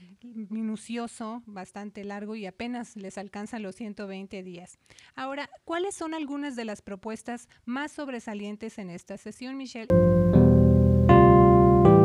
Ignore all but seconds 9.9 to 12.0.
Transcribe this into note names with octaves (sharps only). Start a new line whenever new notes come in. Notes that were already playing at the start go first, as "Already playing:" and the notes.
Already playing: A1 G2 F3 C5
E2 B2 G3
D2 C3 G3 F4
A2 E3 G3 G4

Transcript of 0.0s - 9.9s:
minucioso, bastante largo y apenas les alcanzan los 120 días. Ahora, ¿cuáles son algunas de las propuestas más sobresalientes en esta sesión, Michelle?